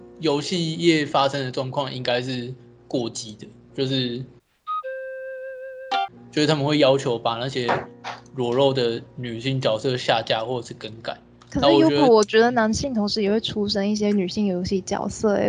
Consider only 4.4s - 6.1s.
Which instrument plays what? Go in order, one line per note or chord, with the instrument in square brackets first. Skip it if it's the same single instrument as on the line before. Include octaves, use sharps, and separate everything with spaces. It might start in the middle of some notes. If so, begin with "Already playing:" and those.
[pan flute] D#6
C5
[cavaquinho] G4 F5